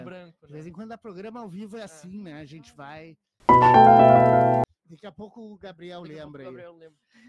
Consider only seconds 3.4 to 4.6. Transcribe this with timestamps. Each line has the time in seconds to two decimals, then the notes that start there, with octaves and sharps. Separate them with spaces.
3.49 B2 B5
3.62 A5
3.74 A3 G5
3.87 F5
3.99 B2 E5
4.10 F5
4.15 E5
4.24 A3
4.33 F5